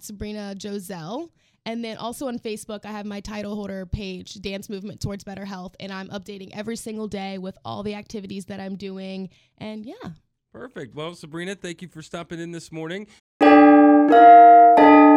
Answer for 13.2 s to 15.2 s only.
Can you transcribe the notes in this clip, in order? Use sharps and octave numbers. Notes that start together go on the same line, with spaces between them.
D4 A4 D5 G5
D#4 A#4 F5
D4 A4 D#5 A5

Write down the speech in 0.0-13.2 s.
Sabrina Joselle. And then also on Facebook, I have my title holder page, Dance Movement Towards Better Health, and I'm updating every single day with all the activities that I'm doing. And yeah, Perfect. Well, Sabrina, thank you for stopping in this morning.